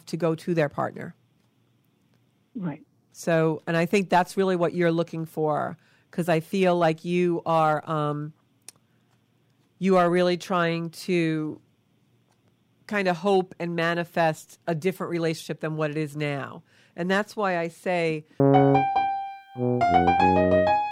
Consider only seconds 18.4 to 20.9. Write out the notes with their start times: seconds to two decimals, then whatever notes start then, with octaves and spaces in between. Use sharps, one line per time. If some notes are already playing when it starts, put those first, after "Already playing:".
Already playing: C#3
18.54 F#5
18.74 G5
18.96 G5
19.58 B2
19.81 F5
19.88 F2
19.94 F#5
20.07 G5
20.19 F#2 G#5
20.36 D#5
20.51 D#5
20.67 G#5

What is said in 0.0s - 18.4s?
to go to their partner. Right. So, and I think that's really what you're looking for because I feel like you are um, you are really trying to kind of hope and manifest a different relationship than what it is now. And that's why I say,